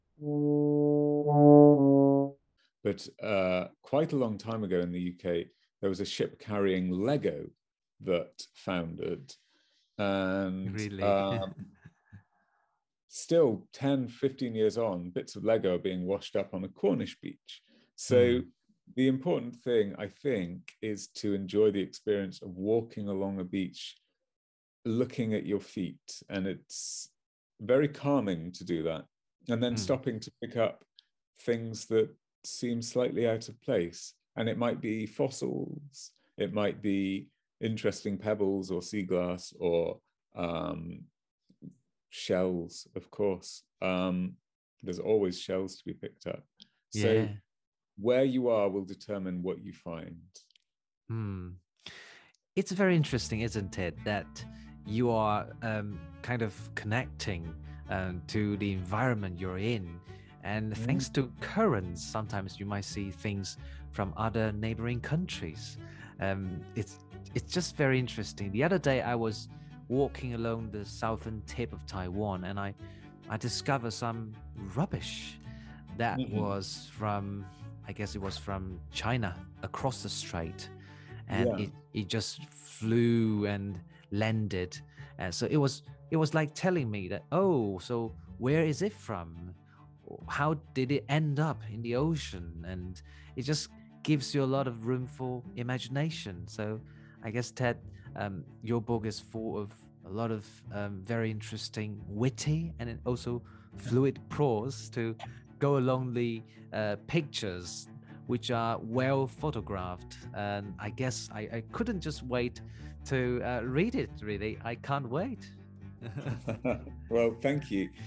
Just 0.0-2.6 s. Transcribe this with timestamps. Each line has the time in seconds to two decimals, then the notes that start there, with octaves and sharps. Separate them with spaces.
0.20 D3
1.23 D3
1.76 C#3